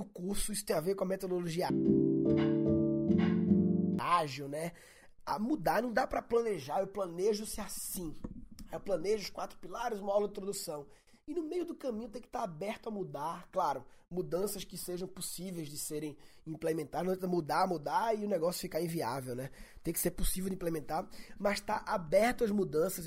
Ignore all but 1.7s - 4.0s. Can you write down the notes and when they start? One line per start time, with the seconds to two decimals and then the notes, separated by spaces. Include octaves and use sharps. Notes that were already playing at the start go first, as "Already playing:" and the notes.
Already playing: D3 G3 C4 E4 G4
1.85 D3 G3 C4 E4 G4
2.25 D3 A3 E4 A4 D5
2.66 D3 A3 E4 A4 D5
3.07 G2 F3 A3
3.47 G2 F3 A3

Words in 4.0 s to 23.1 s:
ágil, né? A mudar não dá para planejar. Eu planejo se assim. Eu planejo os quatro pilares, uma aula de introdução. E no meio do caminho tem que estar aberto a mudar, claro, mudanças que sejam possíveis de serem implementadas, não é mudar, mudar e o negócio ficar inviável, né? Tem que ser possível de implementar, mas estar tá aberto às mudanças,